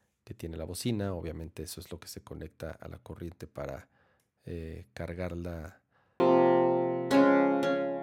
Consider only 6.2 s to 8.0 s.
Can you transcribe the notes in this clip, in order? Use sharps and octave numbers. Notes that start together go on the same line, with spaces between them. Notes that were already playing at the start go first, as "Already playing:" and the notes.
Already playing: C3 F3 A#3 F4
C#3 F3 G#3 C#4
C#4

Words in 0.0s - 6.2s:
que tiene la bocina. Obviamente eso es lo que se conecta a la corriente para eh, cargar la,